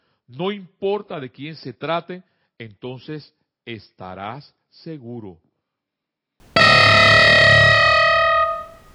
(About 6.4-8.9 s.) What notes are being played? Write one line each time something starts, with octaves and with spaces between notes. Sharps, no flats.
D#5 E5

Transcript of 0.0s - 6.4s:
no importa de quién se trate, entonces estarás seguro.